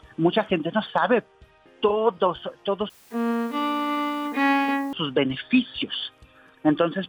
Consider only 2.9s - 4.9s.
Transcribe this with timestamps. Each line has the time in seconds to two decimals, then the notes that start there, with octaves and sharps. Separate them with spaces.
3.11 A#3
3.52 D4
4.33 C#4